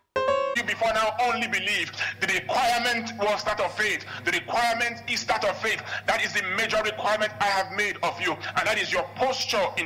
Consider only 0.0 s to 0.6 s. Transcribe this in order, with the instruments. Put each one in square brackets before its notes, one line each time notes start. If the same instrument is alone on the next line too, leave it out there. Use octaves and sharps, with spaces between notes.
[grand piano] C5
C#5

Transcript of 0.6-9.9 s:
you before now, only believe. The requirement was that of faith. The requirement is that of faith. That is the major requirement I have made of you, and that is your posture in